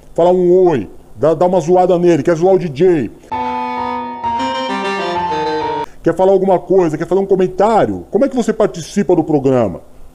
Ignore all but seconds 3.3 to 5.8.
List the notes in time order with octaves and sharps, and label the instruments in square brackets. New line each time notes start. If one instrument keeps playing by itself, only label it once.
[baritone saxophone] B3 [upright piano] A5
[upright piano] A#5
[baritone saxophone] A#3 [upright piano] A#5
[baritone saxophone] C4
C4
G3
G3
F3
[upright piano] A5
[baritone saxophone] D#3
D#3
[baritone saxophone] D3 [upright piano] A#5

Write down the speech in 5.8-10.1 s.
quer falar alguma coisa, quer fazer um comentário, como é que você participa do programa?